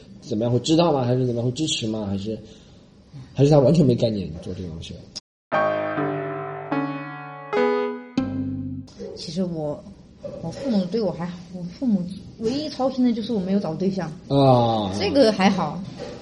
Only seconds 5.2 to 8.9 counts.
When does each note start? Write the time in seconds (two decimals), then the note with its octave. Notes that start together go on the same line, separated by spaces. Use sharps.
5.52 G#1 G#2 D#4 G5 C#6
5.97 G#1 D3 G3
6.71 D3 C#4
7.53 B3 G#4
8.17 G1 C4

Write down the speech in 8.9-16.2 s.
其实我我父母对我还好，我父母唯一操心的就是我没有找对象，啊，这个还好。